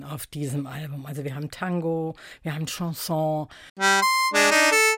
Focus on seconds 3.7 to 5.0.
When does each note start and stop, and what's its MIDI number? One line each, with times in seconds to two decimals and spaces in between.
3.80 4.00 55
4.02 4.29 84
4.34 4.47 56
4.34 4.47 62
4.51 4.71 62
4.51 4.71 63
4.72 4.91 69